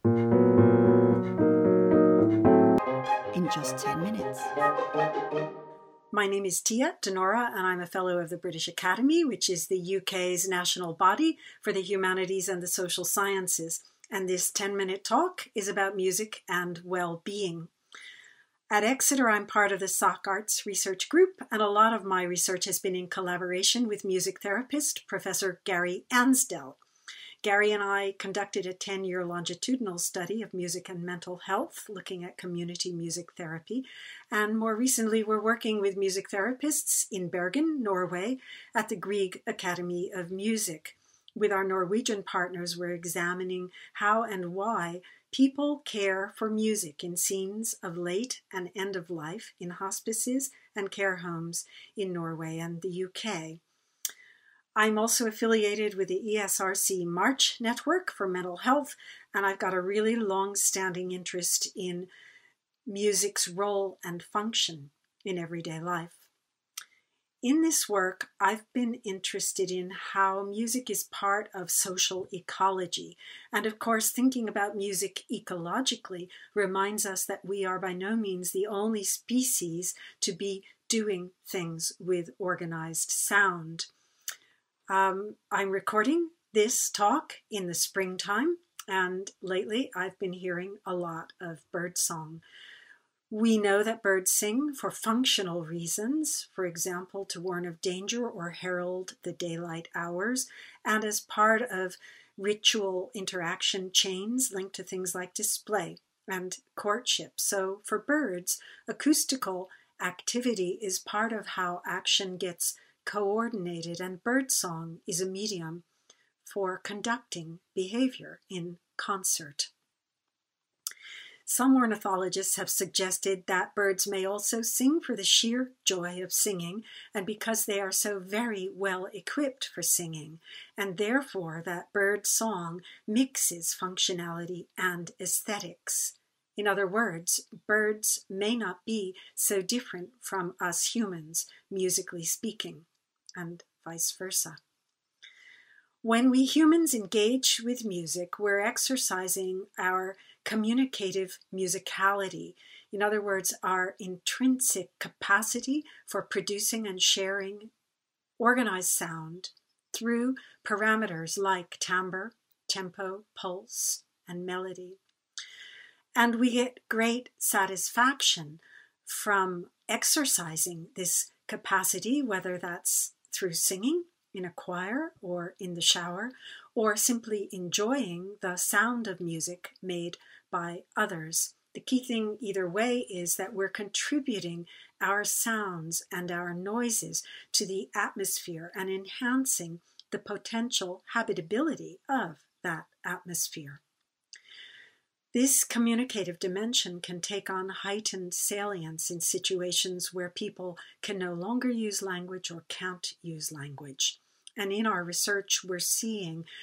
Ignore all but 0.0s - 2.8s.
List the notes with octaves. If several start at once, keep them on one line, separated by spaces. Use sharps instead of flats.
A#2
F#3 B3
A#2
F#3 B3
F#3
A#3 D#4
F#3
A#3 D#4
A2
F#3 A3 C4 E4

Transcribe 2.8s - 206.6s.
in just 10 minutes. My name is Tia DeNora, and I'm a Fellow of the British Academy, which is the UK's national body for the humanities and the social sciences. And this 10 minute talk is about music and well being. At Exeter, I'm part of the SOC Arts Research Group, and a lot of my research has been in collaboration with music therapist Professor Gary Ansdell. Gary and I conducted a 10 year longitudinal study of music and mental health, looking at community music therapy. And more recently, we're working with music therapists in Bergen, Norway, at the Grieg Academy of Music. With our Norwegian partners, we're examining how and why People care for music in scenes of late and end of life in hospices and care homes in Norway and the UK. I'm also affiliated with the ESRC MARCH Network for Mental Health, and I've got a really long standing interest in music's role and function in everyday life. In this work, I've been interested in how music is part of social ecology. And of course, thinking about music ecologically reminds us that we are by no means the only species to be doing things with organized sound. Um, I'm recording this talk in the springtime, and lately I've been hearing a lot of birdsong. We know that birds sing for functional reasons, for example, to warn of danger or herald the daylight hours, and as part of ritual interaction chains linked to things like display and courtship. So, for birds, acoustical activity is part of how action gets coordinated, and birdsong is a medium for conducting behavior in concert. Some ornithologists have suggested that birds may also sing for the sheer joy of singing and because they are so very well equipped for singing, and therefore that bird song mixes functionality and aesthetics. In other words, birds may not be so different from us humans, musically speaking, and vice versa. When we humans engage with music, we're exercising our communicative musicality. In other words, our intrinsic capacity for producing and sharing organized sound through parameters like timbre, tempo, pulse, and melody. And we get great satisfaction from exercising this capacity, whether that's through singing in a choir or in the shower, or simply enjoying the sound of music made by others. The key thing, either way, is that we're contributing our sounds and our noises to the atmosphere and enhancing the potential habitability of that atmosphere. This communicative dimension can take on heightened salience in situations where people can no longer use language or can't use language. And in our research, we're seeing